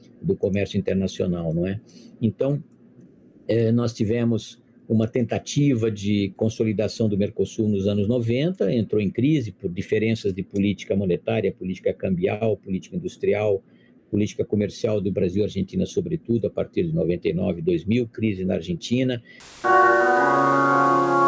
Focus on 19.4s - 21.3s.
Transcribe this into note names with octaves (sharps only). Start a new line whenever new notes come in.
A#2 F#4 A#4
A#2
B3
C#3
C#3
C#4
F3
F3
C#4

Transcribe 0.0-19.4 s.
do comércio internacional, não é? Então, é, nós tivemos uma tentativa de consolidação do Mercosul nos anos 90, entrou em crise por diferenças de política monetária, política cambial, política industrial, política comercial do Brasil e Argentina, sobretudo, a partir de 99, 2000, crise na Argentina,